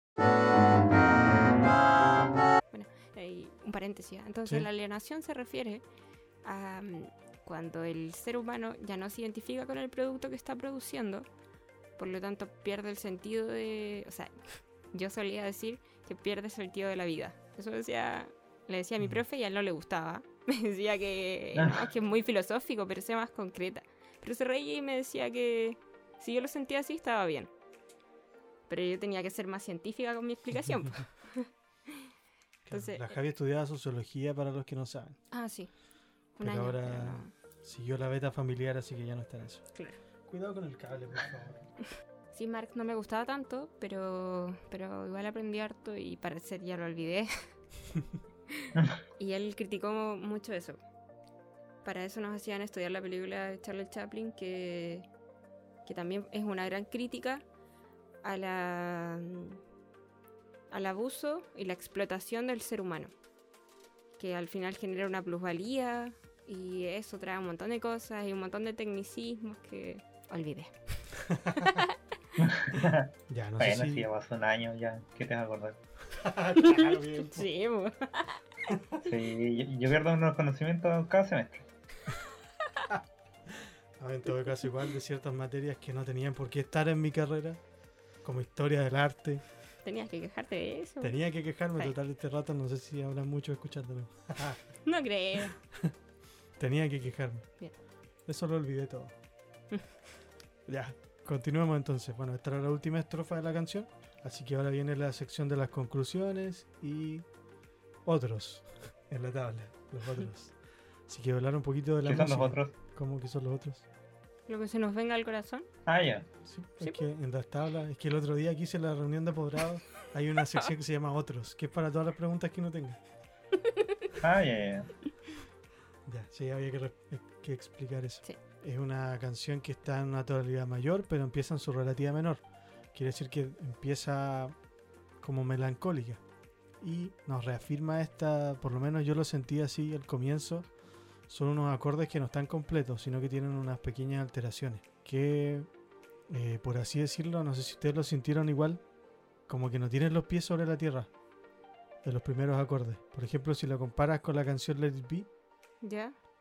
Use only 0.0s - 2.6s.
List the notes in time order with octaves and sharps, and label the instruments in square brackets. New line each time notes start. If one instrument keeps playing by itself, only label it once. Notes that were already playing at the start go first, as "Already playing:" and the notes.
[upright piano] A2 [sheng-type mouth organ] B3 D4 F#4 A4
[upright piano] G#2
G2
[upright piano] F2 [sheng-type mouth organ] D#4 F#4 A#4
[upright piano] A#2
A2
B2
[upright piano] C#3 [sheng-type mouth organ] C#4 E4 G#4 C5 F5
[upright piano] C3
C#3
[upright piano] C#3 [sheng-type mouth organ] C#4 F#4 A4